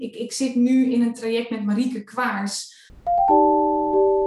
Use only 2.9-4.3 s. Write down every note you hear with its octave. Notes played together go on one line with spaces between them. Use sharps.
F5
G5
D#4 G4 D5 A5
G4 D5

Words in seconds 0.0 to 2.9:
Ik, ik zit nu in een traject met Marieke Kwaars.